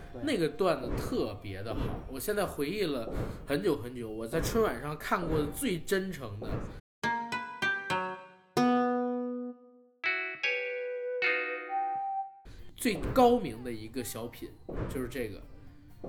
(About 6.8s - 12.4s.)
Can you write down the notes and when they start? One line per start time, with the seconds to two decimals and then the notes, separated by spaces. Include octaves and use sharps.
7.03 A#3
7.32 B4
7.62 G4
7.90 F#3
8.57 B3
10.04 E4 F#4
10.43 G4 B4 C#5 G#5
11.22 D#4 F4 F#4
11.69 G5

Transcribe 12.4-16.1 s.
最高明的一个小品就是这个。